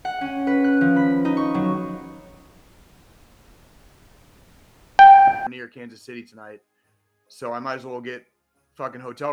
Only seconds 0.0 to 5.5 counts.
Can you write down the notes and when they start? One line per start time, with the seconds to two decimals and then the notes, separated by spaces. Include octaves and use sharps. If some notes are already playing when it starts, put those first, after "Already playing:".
0.05 F#5
0.21 C#4
0.47 B4
0.64 F#6
0.81 F3
0.96 B5
1.25 D#4
1.37 C#6
1.54 F#3
4.99 G5